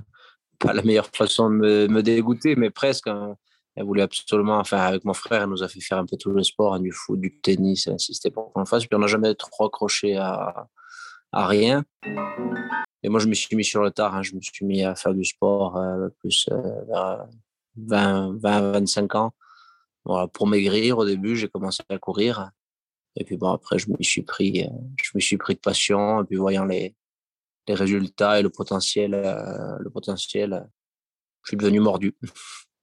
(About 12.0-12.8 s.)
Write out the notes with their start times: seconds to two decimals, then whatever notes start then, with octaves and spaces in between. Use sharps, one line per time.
12.03 G#2 D3 G#3 A#6 E7
12.17 D5 B5 C6 D6 D#6
12.36 F#2 C3 F#3 A#3 B3
12.52 F#6 A6
12.69 A5 A#5 D#6 F#6 G6 A6